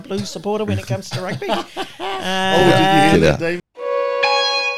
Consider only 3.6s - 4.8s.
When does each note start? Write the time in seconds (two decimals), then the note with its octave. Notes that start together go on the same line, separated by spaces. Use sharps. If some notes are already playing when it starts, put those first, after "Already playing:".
3.80 B4 C#5
4.24 G#5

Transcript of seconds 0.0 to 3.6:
Blues supporter when it comes to rugby. oh, did you hear that?